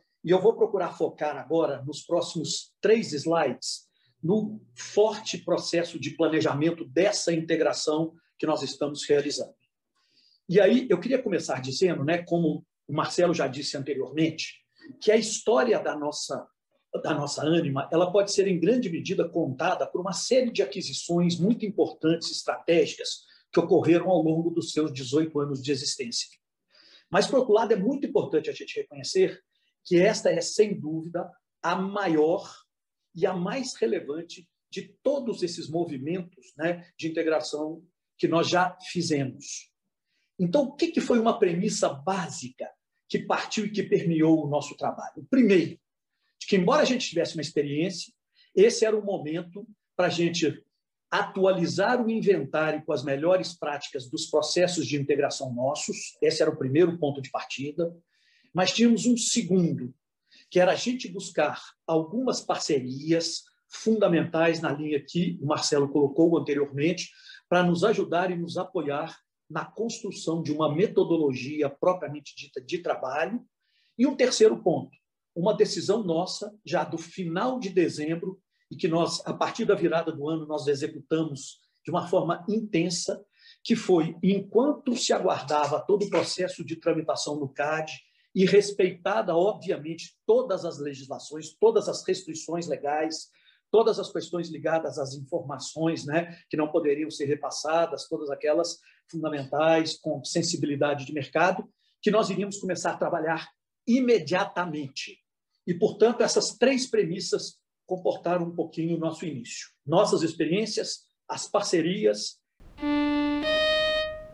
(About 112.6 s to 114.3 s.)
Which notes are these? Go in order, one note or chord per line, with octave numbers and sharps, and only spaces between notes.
D4
D#5